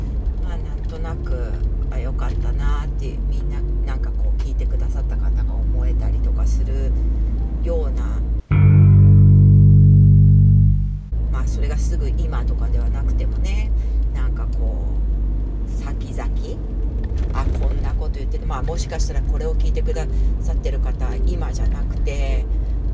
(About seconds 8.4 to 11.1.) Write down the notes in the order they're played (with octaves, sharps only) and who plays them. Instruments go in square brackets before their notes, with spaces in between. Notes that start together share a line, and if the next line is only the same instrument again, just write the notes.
[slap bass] G1 D3